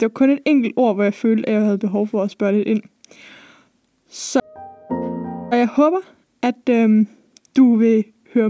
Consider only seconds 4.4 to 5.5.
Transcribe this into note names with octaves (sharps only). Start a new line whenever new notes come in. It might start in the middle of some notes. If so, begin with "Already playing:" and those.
Already playing: D#5
G5
F2 F3 A#3 A#5
G5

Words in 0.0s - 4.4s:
var kun et enkelt ord, hvor jeg følte, at jeg havde behov for at spørge lidt ind. Så